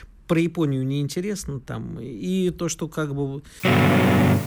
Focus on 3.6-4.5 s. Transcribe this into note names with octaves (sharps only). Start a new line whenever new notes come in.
G2 B2 D3 F#3